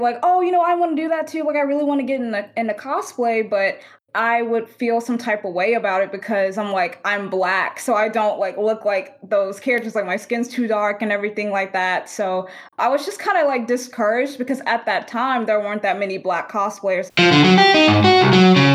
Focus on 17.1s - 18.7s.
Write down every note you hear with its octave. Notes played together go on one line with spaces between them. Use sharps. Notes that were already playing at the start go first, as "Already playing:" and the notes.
F3
D3
F#3
G4
D#4
G#2
F#4
C2
F#3
C#3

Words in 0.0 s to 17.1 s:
like, oh, you know, I want to do that too. Like, I really want to get in the in the cosplay, but I would feel some type of way about it because I'm like I'm black, so I don't like look like those characters. Like my skin's too dark and everything like that. So I was just kind of like discouraged because at that time there weren't that many black cosplayers